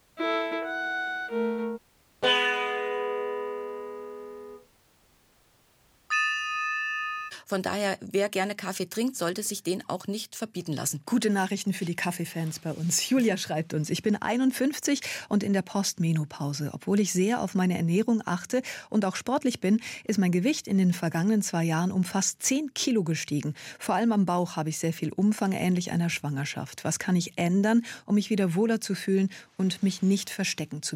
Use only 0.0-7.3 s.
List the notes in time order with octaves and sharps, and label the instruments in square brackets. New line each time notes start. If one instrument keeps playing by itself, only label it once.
[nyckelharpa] E4 A4
F#5
A3 A#4
[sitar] G#3 B3
[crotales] D#6 A6 D#7 E7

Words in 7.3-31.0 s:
von daher, wer gerne Kaffee trinkt, sollte sich den auch nicht verbieten lassen. Gute Nachrichten für die Kaffeefans bei uns. Julia schreibt uns, ich bin 51 und in der Postmenopause. Obwohl ich sehr auf meine Ernährung achte und auch sportlich bin, ist mein Gewicht in den vergangenen zwei Jahren um fast 10 Kilo gestiegen. Vor allem am Bauch habe ich sehr viel Umfang Umfang ähnlich einer Schwangerschaft? Was kann ich ändern, um mich wieder wohler zu fühlen und mich nicht verstecken zu